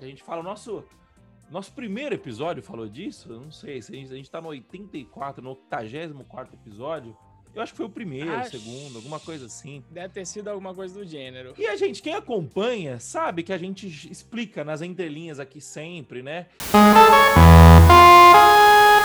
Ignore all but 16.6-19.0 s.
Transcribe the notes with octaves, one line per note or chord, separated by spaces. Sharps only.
G#3
A4
C#5
E2
F4
G#4